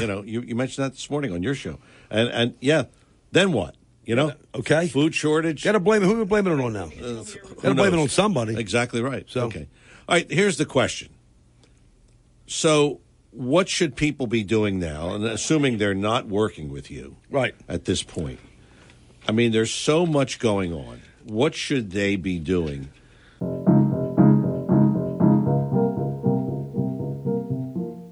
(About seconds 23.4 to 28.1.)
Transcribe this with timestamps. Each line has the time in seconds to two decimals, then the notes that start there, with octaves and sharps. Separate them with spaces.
23.41 F1
23.67 F2 C#3 G#3 D#4
23.92 F1
24.17 F2 C#3 G#3 D#4
24.43 F1
24.69 F2 C#3 G#3 D#4
24.95 F1
25.20 F2 C#3 G#3 D#4
25.46 C#2
25.72 C3 G3 A#3
25.97 C#2
26.23 C3 G3 A#3
26.48 C#2
26.73 C3 G3 A#3
26.99 C#2
27.25 C3 G3 A#3
27.50 C3
27.75 F3 A#3